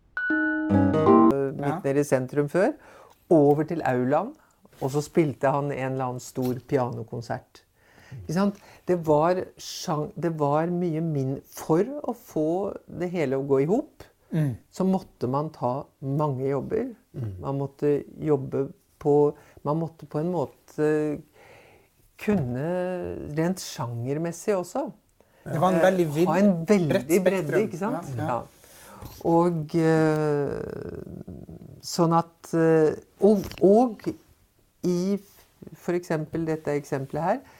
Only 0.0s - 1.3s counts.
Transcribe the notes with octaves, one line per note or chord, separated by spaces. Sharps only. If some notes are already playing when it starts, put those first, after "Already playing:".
F#6
D#4
G2 C#4
D#3
A#3 E4 G4 C6